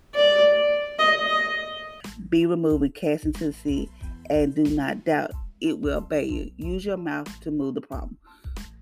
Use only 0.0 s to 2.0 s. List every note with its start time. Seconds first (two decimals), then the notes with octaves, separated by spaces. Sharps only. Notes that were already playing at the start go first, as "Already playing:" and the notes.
0.15 D5
0.99 D#5
1.26 D#5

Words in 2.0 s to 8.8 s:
be removed and cast into the sea." and do not doubt it will obey you. Use your mouth to move the problem.